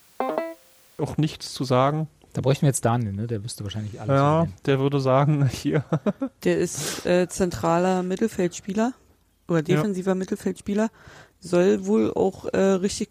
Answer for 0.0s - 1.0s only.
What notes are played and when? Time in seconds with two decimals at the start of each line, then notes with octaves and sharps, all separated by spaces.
0.20 C4
0.29 D#3
0.38 E4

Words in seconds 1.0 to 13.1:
auch nichts zu sagen. da bräuchten wir jetzt Daniel, ne? Der wüsste wahrscheinlich alles. Ja, der würde sagen, hier. Der ist äh, zentraler Mittelfeldspieler oder defensiver Mittelfeldspieler. Soll wohl auch äh, richtig